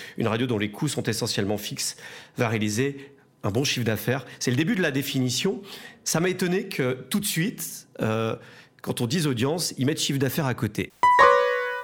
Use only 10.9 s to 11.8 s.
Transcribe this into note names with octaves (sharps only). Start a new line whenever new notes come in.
B5
B4 C#5 C6 D6 A#6